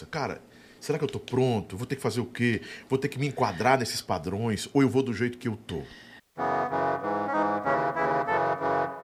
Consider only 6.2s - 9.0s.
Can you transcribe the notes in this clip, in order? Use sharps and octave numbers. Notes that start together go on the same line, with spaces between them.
F#2 C#3 E3 B3
F#2 C#3 E3
G#2 E3
C#4
G#2 E3 D#4
D#2 C#3 E3 C#4
D#2 C#3 E3 E4
F#2 C#3 E3 A4
F#2 C#3 E3